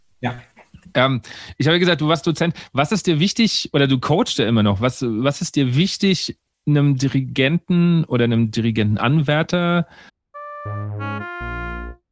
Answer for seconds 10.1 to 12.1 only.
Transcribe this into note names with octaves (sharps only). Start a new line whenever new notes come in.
D5
G#2
C#4
F4
A#1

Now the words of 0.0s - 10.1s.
ja. Ähm, ich habe gesagt, du warst Dozent. Was ist dir wichtig, oder du coachst ja immer noch, was, was ist dir wichtig, einem Dirigenten oder einem Dirigentenanwärter